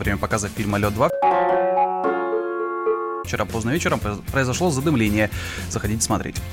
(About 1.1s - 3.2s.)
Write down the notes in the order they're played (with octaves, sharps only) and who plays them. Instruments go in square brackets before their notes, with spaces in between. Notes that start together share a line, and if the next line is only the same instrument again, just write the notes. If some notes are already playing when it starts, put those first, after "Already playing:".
Already playing: [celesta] C#5
[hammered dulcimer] F#3 [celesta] G#5
[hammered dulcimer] F3
[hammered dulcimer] F#3 [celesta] C#5
[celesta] G#5
[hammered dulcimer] C#4 F4 [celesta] A4
[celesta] A4
A4
A4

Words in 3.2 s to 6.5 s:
вчера поздно вечером произ- произошло задымление. Заходите смотреть.